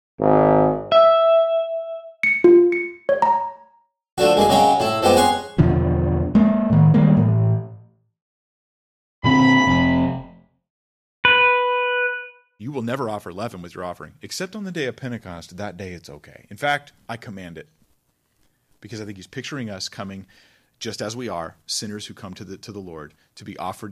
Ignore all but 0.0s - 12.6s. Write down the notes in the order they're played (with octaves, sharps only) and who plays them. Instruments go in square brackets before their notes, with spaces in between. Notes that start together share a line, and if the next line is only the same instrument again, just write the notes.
[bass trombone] G#1
[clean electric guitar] E5
[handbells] C#7
F4
C#7
C#5
A#5
[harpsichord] F3 A3 D4 F#4
G#3 A#3 G#4
C#3 F#3 G#3 C#5 G5
A2 E4
F3 G#3 B3 G4 D#5
G#4 C#5 F#5 C6 C#6
[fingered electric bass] E2 B2 D3 F3
G#3 A#3
A2 D#3
D#3 G3 G#3 A#3
A2 E3
[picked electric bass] A#2 D3 C4 [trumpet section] B5
[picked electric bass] F1 F2 C3
[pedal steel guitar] B4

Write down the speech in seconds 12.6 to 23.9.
You will never offer leaven with your offering, except on the day of Pentecost. That day it's okay. In fact, I command it because I think he's picturing us coming just as we are, sinners who come to the, to the Lord to be offered